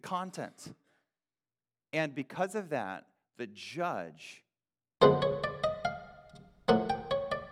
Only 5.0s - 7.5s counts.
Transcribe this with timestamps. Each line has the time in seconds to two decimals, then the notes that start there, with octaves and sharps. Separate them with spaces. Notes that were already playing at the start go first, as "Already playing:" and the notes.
5.02 F#2 D3 F3 G#3 B3 C5
5.22 C#5
5.44 D5
5.64 D#5
5.85 F5
6.68 A2 F3 A#3 F#5
6.90 G5
7.11 C#5
7.32 D5